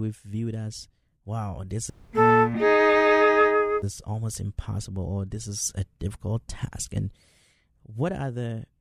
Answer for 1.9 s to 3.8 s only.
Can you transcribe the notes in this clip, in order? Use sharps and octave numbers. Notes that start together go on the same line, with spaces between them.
A#2 A4
D#4 G#4